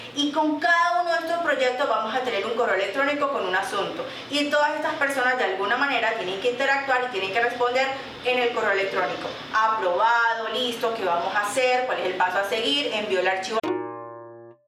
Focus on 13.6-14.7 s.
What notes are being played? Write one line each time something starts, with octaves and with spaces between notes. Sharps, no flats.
A#2 D#4 F4 F#4